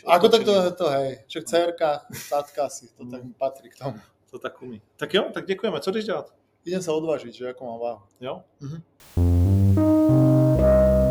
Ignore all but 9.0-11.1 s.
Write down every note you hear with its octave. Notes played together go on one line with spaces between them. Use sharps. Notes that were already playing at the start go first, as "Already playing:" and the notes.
F2
G2
D#4
C3
C2 B4 D#5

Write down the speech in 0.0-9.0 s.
Ako tak to, Otočenýho. to hej, však dcerka, tatka si, to tak patrí k tomu. To tak umí. Tak jo, tak děkujeme. Co jdeš dělat? Idem sa odvážiť, že ako mám váhu. Jo? Mhm.